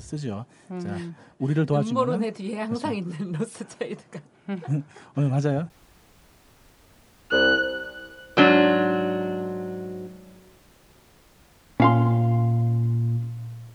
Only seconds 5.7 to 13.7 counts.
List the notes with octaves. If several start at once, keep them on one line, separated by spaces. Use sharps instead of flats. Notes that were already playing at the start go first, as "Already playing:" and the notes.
C2 F#6
G#2 F#3 D4
A#2 C#4 F5 C6